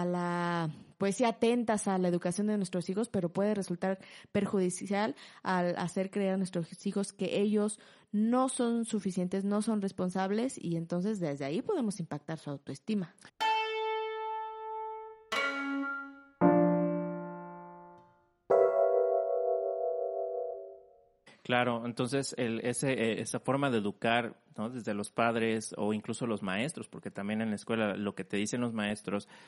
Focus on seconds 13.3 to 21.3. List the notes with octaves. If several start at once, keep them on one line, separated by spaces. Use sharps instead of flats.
A4
A3 C#4
F3 D4
G4 A#4 B4 C#5 E5 F5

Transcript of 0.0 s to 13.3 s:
la pues sí atentas a la educación de nuestros hijos, pero puede resultar perjudicial al hacer creer a nuestros hijos que ellos no son suficientes, no son responsables y entonces desde ahí podemos impactar su autoestima.